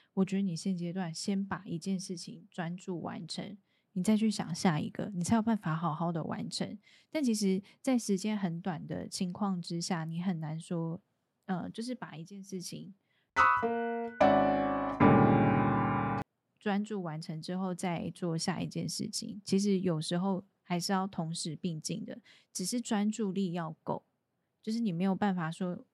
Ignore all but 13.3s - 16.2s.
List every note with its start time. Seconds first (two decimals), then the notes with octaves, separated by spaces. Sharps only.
13.36 B5 C#6 D#6 E6 F#6 B6
13.63 A#3
14.21 G#1 C#4 D5 E5 F#5
15.00 C#2 G2 A#2 D3 D#3 C#4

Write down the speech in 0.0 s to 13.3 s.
：“我觉得你现阶段先把一件事情专注完成，你再去想下一个，你才有办法好好的完成。”但其实，在时间很短的情况之下，你很难说，呃，就是把一件事情